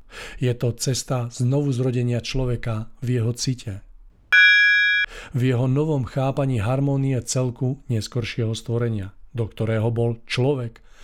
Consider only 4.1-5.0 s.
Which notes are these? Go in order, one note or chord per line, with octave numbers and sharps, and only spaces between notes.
F#6 G#6 D7